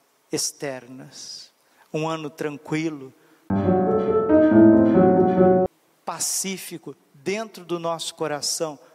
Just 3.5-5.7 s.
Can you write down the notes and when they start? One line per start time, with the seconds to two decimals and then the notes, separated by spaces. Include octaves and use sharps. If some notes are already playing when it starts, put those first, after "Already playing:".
Already playing: G2
3.65 F#3
3.87 A4
4.08 A4
4.29 D#4
4.51 A2
4.72 C4
4.94 F#3
5.16 F#3
5.37 F#3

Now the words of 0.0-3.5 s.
externas. Um ano tranquilo,